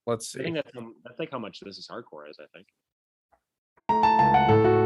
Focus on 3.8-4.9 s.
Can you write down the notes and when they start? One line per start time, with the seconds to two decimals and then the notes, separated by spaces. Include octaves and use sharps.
3.89 A3 A#5
4.03 A5
4.19 C#2 A5
4.34 F#5
4.49 A2 A4
4.64 F#4